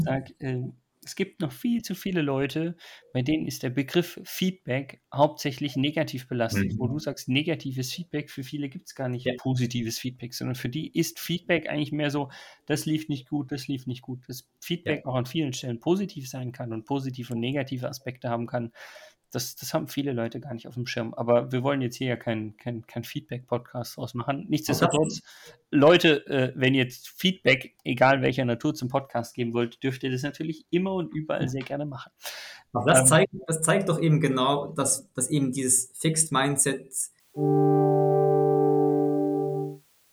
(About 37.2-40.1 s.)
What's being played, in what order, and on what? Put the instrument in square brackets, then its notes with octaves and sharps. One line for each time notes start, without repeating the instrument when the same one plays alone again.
[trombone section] D3 G4